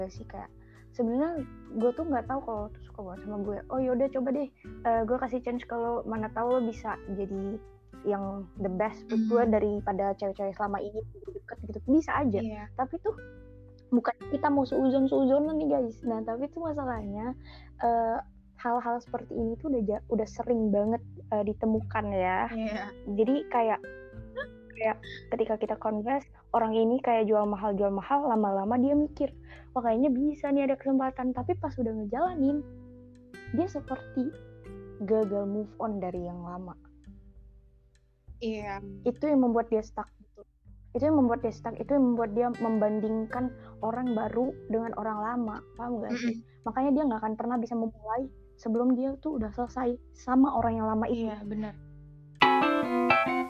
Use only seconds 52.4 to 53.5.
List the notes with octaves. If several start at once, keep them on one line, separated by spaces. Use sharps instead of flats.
C4 F#4 A4 G#5 B5
D4 E4 C5 A5
B3 F4
C#5 E5 G5 A5
C4 F4 F#5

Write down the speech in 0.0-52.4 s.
gak sih kayak sebenarnya gue tuh nggak tahu kalau tuh suka banget sama gue. Oh yaudah coba deh. Eh, gue kasih chance kalau mana tahu lo bisa jadi yang the best buat Mhm. gue daripada cewek-cewek selama ini deket gitu. Bisa aja. Iya. Tapi tuh bukan kita mau seuzon seuzonan nih guys. Nah tapi tuh masalahnya eh, hal-hal seperti ini tuh udah udah sering banget eh, ditemukan ya. Iya. Jadi kayak kayak ketika kita converse orang ini kayak jual mahal jual mahal lama-lama dia mikir wah kayaknya bisa nih ada kesempatan. Tapi pas udah ngejalanin dia seperti gagal move on dari yang lama. Iya. Itu yang membuat dia stuck gitu. Itu yang membuat dia stuck itu yang membuat dia membandingkan orang baru dengan orang lama. Paham gak sih? Makanya dia nggak akan pernah bisa memulai sebelum dia tuh udah selesai sama orang yang lama itu iya benar